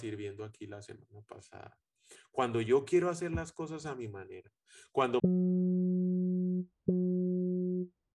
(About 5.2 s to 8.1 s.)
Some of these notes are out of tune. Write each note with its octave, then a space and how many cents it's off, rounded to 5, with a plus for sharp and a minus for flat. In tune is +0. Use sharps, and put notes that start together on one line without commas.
F#3 -30
F#3 -35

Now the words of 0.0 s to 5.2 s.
sirviendo aquí la semana pasada, cuando yo quiero hacer las cosas a mi manera, cuando